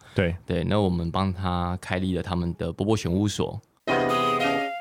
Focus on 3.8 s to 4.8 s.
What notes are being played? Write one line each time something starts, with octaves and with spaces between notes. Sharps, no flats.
E2 C3 B3 D4 F4 D#5
G#3 D#6
C#4 D#5 F5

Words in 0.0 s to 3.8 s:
对对，那我们帮他开立了他们的波波选物所。